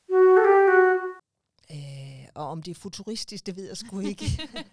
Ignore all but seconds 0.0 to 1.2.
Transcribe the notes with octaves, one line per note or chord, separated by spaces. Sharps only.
F#4
A4
G4
F#4